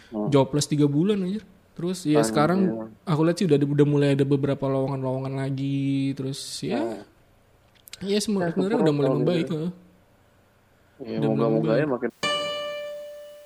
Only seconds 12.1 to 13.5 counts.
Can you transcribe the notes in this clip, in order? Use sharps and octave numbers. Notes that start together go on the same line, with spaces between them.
D5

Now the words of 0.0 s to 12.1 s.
Hmm. jobless tiga bulan aja terus ya sekarang aku lihat sih udah udah mulai ada beberapa lowongan-lowongan lagi. Terus ya ya semua sebenarnya udah mulai membaik heeh. Ya, moga-moga ya makin